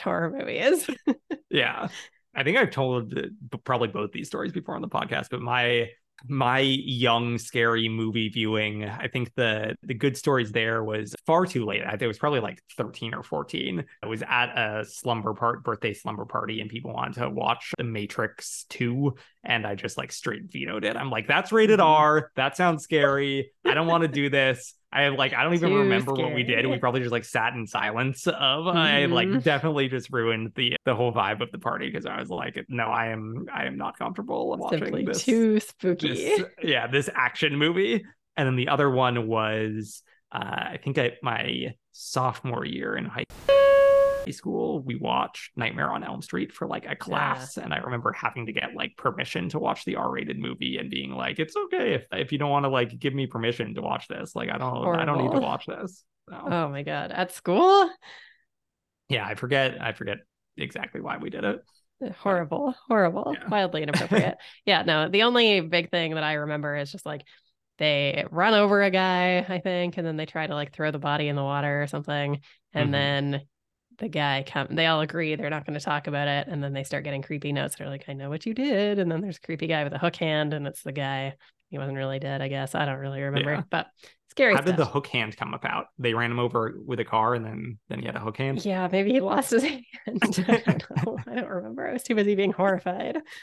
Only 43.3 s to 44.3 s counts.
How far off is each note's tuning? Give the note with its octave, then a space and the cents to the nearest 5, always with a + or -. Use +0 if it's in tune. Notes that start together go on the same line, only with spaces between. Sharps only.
C#5 -5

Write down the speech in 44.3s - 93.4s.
school, we watched Nightmare on Elm Street for like a class, yeah. and I remember having to get like permission to watch the R-rated movie and being like, "It's okay if if you don't want to like give me permission to watch this. Like, I don't Horrible. I don't need to watch this." So, oh my god, at school? Yeah, I forget. I forget exactly why we did it. Horrible, horrible, yeah. wildly inappropriate. yeah, no. The only big thing that I remember is just like they run over a guy, I think, and then they try to like throw the body in the water or something. And mm-hmm. then the guy come they all agree they're not going to talk about it. And then they start getting creepy notes. They're like, I know what you did. And then there's a creepy guy with a hook hand, and it's the guy. He wasn't really dead, I guess. I don't really remember. Yeah. But scary. How stuff. did the hook hand come about? They ran him over with a car and then then he had a hook hand? Yeah, maybe he lost his hand. I don't know. I don't remember. I was too busy being horrified.